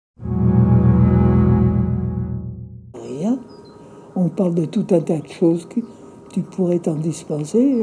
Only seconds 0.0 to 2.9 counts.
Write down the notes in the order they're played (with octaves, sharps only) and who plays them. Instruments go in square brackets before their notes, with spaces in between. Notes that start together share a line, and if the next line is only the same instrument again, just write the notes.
[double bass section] A#1 E2 B2 F#3 G#3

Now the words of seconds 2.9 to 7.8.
rien. On parle de tout un tas de choses que tu pourrais t'en dispenser.